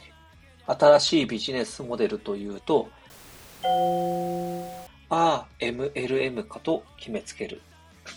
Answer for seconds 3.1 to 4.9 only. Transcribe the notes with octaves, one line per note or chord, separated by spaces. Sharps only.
F3 C5 F#5 G7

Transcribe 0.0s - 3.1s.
新しいビジネスモデルというと、